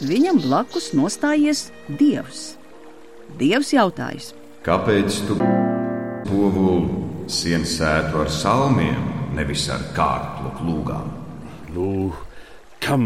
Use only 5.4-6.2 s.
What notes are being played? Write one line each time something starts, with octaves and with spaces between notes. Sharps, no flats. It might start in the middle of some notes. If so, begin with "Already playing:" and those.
Already playing: A#2 G3 C4 E4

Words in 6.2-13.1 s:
povulu sien sētu ar salmiem, nevis ar kārklu klūgām? Nu, Kam